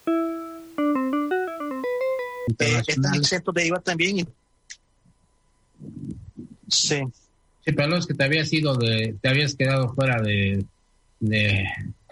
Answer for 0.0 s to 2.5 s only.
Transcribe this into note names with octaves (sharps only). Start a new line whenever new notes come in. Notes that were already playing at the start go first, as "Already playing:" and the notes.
E4
D4
C4
D4
F#4
E4
D4
C4
B4
C5
B4